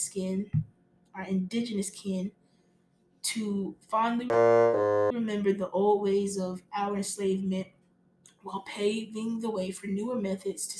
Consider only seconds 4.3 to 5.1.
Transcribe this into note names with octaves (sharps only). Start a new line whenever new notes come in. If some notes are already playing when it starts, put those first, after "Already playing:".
Already playing: A#2
G#2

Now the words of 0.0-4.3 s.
skin, our indigenous kin, to fondly